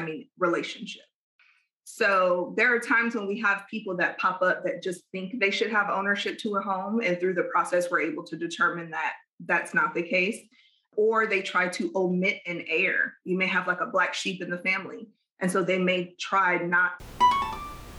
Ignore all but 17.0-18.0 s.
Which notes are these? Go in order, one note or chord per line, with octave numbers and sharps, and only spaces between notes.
B5
C#6
A5
D6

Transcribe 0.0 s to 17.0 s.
mean relationship. So there are times when we have people that pop up that just think they should have ownership to a home. And through the process, we're able to determine that that's not the case. Or they try to omit an heir. You may have like a black sheep in the family. And so they may try not